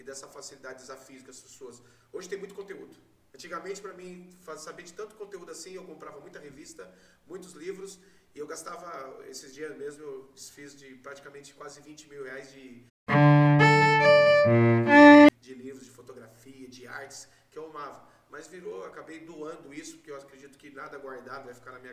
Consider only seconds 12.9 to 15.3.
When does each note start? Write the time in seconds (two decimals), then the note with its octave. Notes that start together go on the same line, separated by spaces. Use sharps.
13.09 D3
13.60 A4
14.01 D5
14.46 A#2
14.89 D4